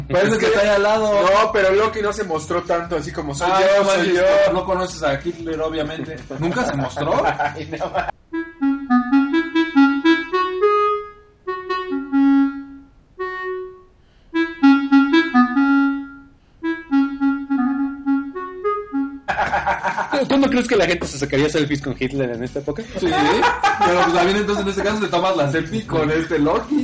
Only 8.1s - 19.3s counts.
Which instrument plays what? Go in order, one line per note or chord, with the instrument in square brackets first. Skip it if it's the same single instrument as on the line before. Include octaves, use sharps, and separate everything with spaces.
[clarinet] E4
C#4
B3
C#4
E4
E4
C#4
E4
F#4
G#4
F#4
F#4
C#4
C#4
F#4
E4
C#4
C#4
E4
B3
C#4
E4
C#4
C#4
C#4
B3
C#4
C#4
C#4
F#4
G#4
C#4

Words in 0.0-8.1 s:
Parece que está ahí al lado. No, pero Loki no se mostró tanto así como soy Ah, yo, no, soy yo. no conoces a Hitler, obviamente. ¿Nunca se mostró?